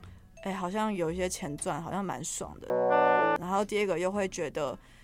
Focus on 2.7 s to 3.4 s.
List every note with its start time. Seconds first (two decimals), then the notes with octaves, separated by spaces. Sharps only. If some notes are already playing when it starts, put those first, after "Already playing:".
Already playing: B2 F#3
2.89 D4
3.19 A2 E3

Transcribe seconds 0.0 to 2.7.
哎、欸，好像有一些钱赚，好像蛮爽的。